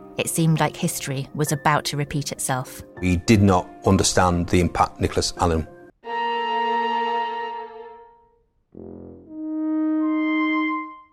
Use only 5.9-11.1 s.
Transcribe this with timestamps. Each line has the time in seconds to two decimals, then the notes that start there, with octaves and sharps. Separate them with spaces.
6.06 A#3 A4 A#5
8.73 F1
9.28 D#4
10.02 C6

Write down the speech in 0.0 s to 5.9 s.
it seemed like history was about to repeat itself. We did not understand the impact Nicholas Allen